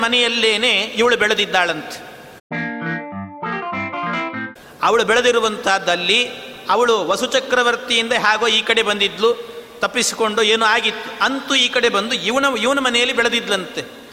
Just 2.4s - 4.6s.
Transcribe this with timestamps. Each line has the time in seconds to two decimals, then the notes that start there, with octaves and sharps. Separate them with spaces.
2.51 E2 A#3 D4
2.81 E3 A#3
3.12 G2
3.42 F3 A#3 A4
3.52 G4
3.62 F4
3.72 G2 C4 E4
3.93 D4 F4
4.03 F3 A#3
4.13 C4 E4
4.33 A2 C4